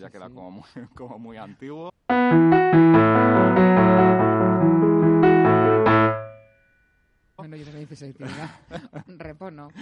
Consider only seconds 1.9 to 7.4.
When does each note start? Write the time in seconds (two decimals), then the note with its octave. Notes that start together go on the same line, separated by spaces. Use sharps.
2.09 B3
2.31 E3
2.52 F#4
2.73 E3
2.94 A2
3.15 B3
3.35 F#3
3.56 F#3
3.76 A2
3.98 F#4
4.19 A2
4.40 F#3
4.60 E3
4.82 G#3
5.02 E3
5.23 F#4
5.45 A2
5.64 A3
5.86 A2